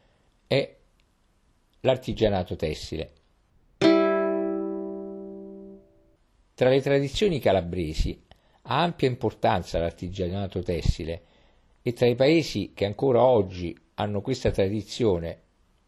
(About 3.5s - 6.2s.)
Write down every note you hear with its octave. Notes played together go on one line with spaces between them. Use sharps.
G3 E4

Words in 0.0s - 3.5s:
è l'artigianato tessile.